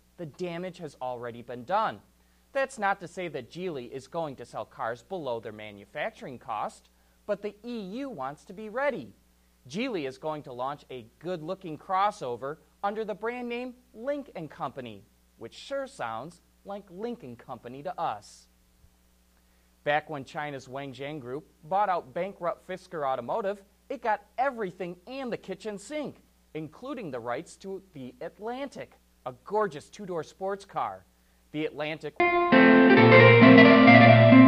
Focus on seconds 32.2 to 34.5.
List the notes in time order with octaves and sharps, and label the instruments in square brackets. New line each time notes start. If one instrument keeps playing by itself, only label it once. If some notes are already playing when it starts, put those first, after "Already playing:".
Already playing: [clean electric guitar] F4
A3 C4
G4
A#2 A4
C5
A#4
A3 C4 E5
E5
D5
A#2 F5
E5
D5
E5
C4